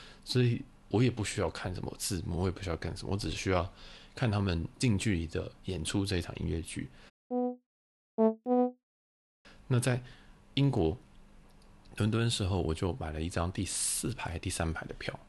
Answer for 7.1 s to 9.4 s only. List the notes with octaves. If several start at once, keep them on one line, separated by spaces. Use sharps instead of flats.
B3
A3
B3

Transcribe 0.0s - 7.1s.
所以我也不需要看什么字幕，我也不需要干什么，我只需要。看他们近距离的演出这一场音乐剧。